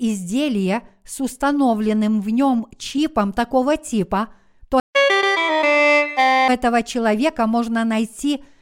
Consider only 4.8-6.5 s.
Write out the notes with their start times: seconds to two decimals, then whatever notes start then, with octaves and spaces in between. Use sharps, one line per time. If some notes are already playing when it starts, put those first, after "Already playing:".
4.96 C#5
5.10 G4
5.23 G4
5.37 E4
5.49 D#4
5.63 D4
6.18 C4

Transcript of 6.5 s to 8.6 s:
этого человека можно найти,